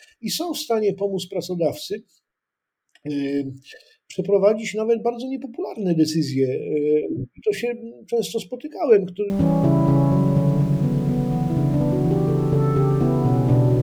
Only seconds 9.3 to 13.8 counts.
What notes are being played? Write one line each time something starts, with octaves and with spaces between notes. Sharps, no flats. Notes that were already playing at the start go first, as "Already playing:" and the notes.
Already playing: G3
E3 C#4
C#3 E4
C#3 C#4
F#3
D3
D3
B3
B3
E3
E4
C#3 D4
D4
B3
F#4
E3
G4
C#3 A4
C#3 A4
C#3 G4
B3 E4
B2 C#4
B2 D4